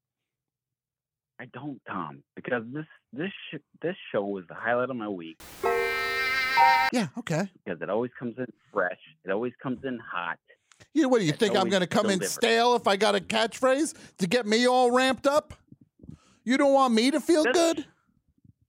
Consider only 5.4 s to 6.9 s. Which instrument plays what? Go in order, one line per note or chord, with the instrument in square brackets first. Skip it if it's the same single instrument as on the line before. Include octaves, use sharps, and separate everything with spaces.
[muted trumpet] C4 [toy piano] G4 A#4 F5 A5
[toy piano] C5 G5 A#5